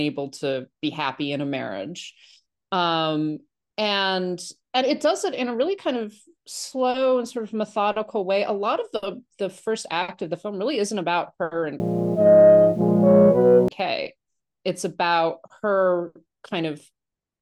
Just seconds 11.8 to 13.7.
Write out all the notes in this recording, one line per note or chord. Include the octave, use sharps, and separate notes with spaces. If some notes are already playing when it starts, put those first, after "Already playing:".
Already playing: A#2 F3 G#3
G#2 F3 G#3 D#5
A#2 F3 G#3
C#5
B2 F#3 B4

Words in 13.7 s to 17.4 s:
Kay. It's about her kind of